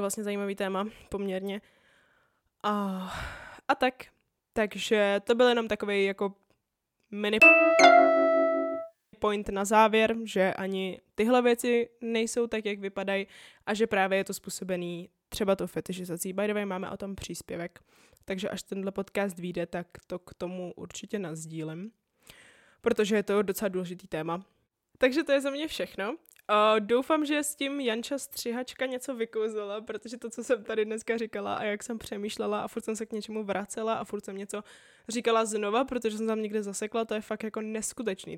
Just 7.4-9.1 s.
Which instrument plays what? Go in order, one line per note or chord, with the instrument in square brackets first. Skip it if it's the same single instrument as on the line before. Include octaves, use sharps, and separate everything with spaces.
[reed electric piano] D#4 E4 D#6 [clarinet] E5 [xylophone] E7
[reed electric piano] C#4 E4 F#4 [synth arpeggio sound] F5 C7